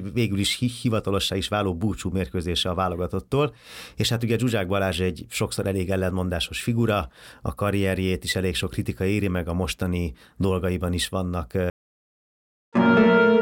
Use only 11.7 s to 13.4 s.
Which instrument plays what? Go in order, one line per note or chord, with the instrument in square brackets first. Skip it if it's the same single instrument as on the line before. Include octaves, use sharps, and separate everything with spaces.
[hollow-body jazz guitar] F#2 A#2 [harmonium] A#4
[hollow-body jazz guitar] A3